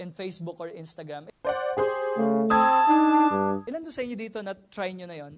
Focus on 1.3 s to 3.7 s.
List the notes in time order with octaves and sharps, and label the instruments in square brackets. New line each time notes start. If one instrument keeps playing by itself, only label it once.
[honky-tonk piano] C5 D5 F#5
G4 G#4 C5
[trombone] C#3 [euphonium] A3
[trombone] C4 [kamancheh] A5 [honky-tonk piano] D#6 E6 G#6
[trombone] D4 [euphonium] D#4
[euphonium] G2